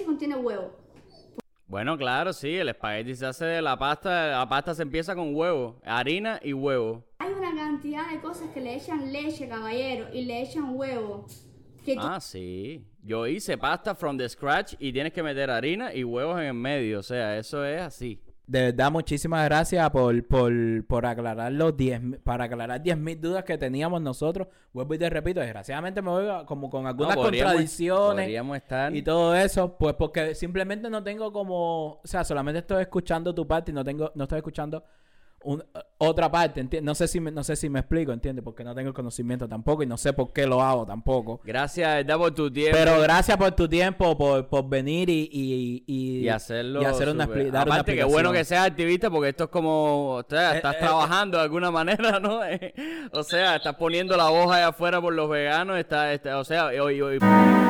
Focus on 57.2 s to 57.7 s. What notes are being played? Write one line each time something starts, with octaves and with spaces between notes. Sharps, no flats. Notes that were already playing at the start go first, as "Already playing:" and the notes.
Already playing: A2 G3 B3 D#4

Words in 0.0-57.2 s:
y contiene huevo. Bueno, claro, sí, el espagueti se hace de la pasta, la pasta se empieza con huevo, harina y huevo. Hay una cantidad de cosas que le echan leche, caballero, y le echan huevo Ah, sí. Yo hice pasta from the scratch y tienes que meter harina y huevos en el medio. O sea, eso es así. De verdad, muchísimas gracias por, por, por aclarar los 10, para aclarar 10.000 dudas que teníamos nosotros. Vuelvo y te repito, desgraciadamente me voy como con algunas contradicciones estar... y todo eso, pues porque simplemente no tengo como, o sea, solamente estoy escuchando tu parte y no tengo, no estoy escuchando otra parte, no sé si me, no sé si me explico, ¿entiendes? Porque no tengo el conocimiento tampoco y no sé por qué lo hago tampoco. Gracias, por tu tiempo. Pero gracias por tu tiempo, por, por venir y, y, y, hacerlo. Y hacer una, dar Aparte, que bueno que seas activista porque esto es como, o sea, eh, estás eh, trabajando de alguna manera, ¿no? o sea, estás poniendo la voz allá afuera por los veganos, está, o sea, y